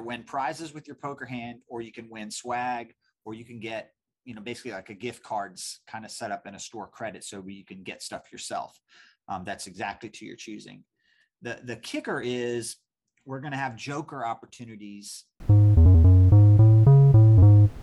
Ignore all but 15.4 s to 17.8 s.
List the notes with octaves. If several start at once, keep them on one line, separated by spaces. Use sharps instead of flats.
G#2
E2
F#2
E2
F#2
G#2
A2
C#3
A2
F#2
G#2